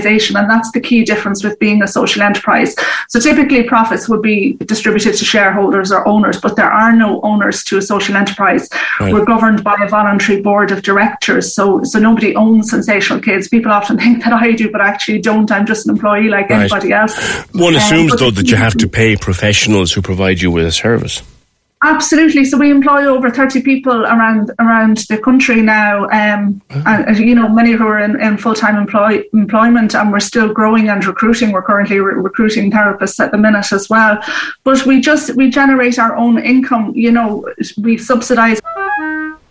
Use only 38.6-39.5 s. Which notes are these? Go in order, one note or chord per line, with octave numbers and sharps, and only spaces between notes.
E5
G4
G#5
D#4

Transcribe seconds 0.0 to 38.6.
organisation. And that's the key difference with being a social enterprise. So typically profits would be distributed to shareholders or owners, but there are no owners to a social enterprise. Right. We're governed by a voluntary board of directors. So, so nobody owns Sensational Kids. People often think that I do, but I actually don't. I'm just an employee like right. anybody else. One assumes, um, though, that you have to pay professionals who provide you with a service. Absolutely. So we employ over 30 people around around the country now. Um, oh. and, you know, many who are in, in full time employ, employment, and we're still growing and recruiting. We're currently re- recruiting therapists at the minute as well. But we just we generate our own income. You know, we subsidise